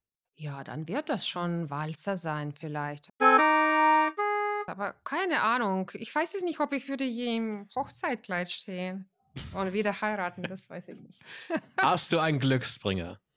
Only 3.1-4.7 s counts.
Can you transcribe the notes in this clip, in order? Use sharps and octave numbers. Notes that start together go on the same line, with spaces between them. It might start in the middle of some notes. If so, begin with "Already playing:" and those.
C4 A4 G#5
D#4 A#5 D6
G#4